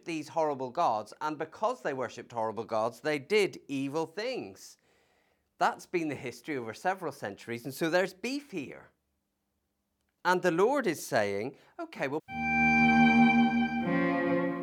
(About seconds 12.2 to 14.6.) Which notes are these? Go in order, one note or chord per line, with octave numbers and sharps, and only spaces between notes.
D#2 G5
F3 C#4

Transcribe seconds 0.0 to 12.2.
these horrible gods, and because they worshipped horrible gods, they did evil things. That's been the history over several centuries, and so there's beef here. And the Lord is saying, okay, well,